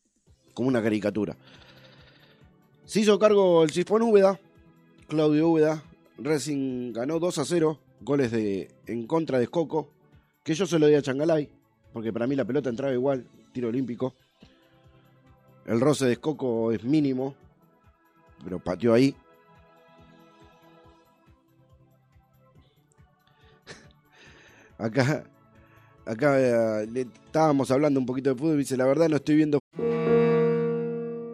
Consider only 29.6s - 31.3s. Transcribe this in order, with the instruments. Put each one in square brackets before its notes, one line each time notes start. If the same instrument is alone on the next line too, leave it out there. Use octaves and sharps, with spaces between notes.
[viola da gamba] E3 [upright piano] A#3
[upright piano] A#3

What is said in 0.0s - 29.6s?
como una caricatura. Se hizo cargo el Sifón Úbeda, Claudio Úbeda. Racing ganó 2 a 0, goles de, en contra de Escoco, que yo se lo di a Changalay, porque para mí la pelota entraba igual, tiro olímpico. El roce de Escoco es mínimo, pero pateó ahí. Acá, acá eh, le estábamos hablando un poquito de fútbol y dice, la verdad no estoy viendo